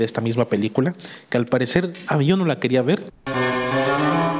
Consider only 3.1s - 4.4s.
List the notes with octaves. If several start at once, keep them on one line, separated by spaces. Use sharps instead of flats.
C3
B2
B2
C3
C#3
D3
E3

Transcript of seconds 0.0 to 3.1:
esta misma película, que al parecer a mí yo no la quería ver,